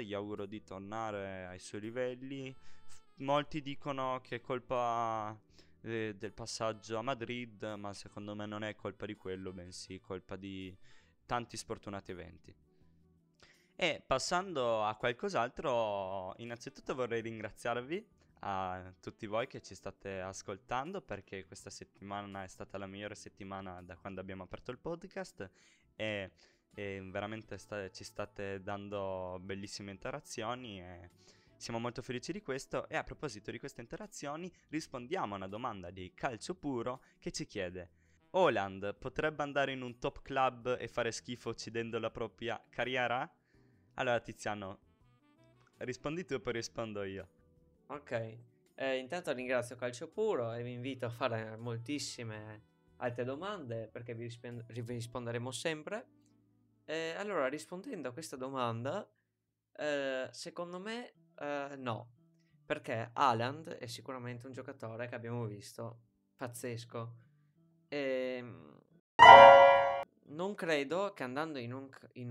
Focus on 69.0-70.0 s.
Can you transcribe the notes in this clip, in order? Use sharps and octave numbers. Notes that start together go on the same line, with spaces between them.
C#5 F5 G5 A#5 B5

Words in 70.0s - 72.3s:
non credo che andando in un, in